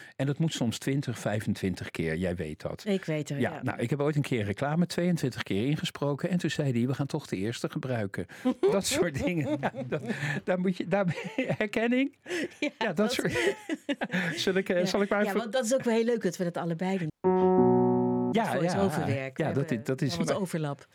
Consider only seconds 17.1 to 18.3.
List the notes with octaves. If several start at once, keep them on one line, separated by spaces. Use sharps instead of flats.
F#3
F#3
B2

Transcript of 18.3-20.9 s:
Dat Ja, voor ja. overwerk. Ja, dat is- dat is- wat overlap.